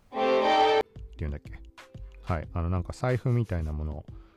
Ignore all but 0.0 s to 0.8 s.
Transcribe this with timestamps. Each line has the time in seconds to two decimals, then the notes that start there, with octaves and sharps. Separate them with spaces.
0.13 A3 C4 G4 C5
0.42 D#4 A4 D5 G5